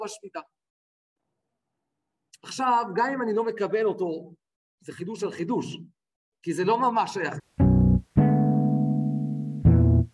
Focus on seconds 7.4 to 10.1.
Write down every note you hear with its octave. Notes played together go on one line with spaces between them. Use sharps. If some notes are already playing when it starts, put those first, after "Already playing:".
B1 F#2 B2 C#4
D3 G#3 A3 B3
E2 A#2 E3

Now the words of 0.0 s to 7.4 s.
בשמיטה. עכשיו, גם אם אני לא מקבל אותו, זה חידוש על חידוש, כי זה לא ממש שייך